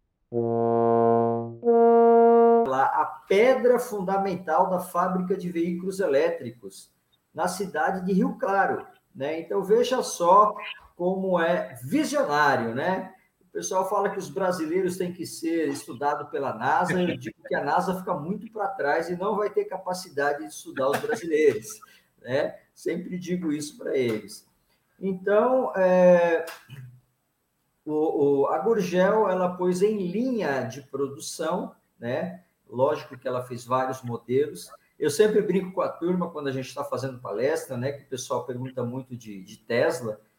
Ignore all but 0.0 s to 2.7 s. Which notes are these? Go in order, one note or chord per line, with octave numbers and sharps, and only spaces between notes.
A#2
A#3